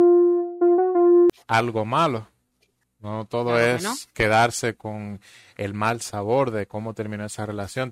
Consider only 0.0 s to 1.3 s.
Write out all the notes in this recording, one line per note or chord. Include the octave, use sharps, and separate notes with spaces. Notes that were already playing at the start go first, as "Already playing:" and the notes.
Already playing: F4
F4
F#4
F4